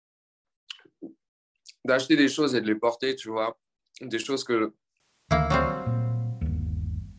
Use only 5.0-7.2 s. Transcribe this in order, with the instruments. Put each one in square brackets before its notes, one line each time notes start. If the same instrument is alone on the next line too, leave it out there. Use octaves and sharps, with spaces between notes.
[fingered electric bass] D2 D#3 [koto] A#3 E4
[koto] F#3 G3 C4
[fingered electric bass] A#2
G1 D#2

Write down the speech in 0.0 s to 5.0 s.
d'acheter des choses et de les porter, tu vois. Des choses que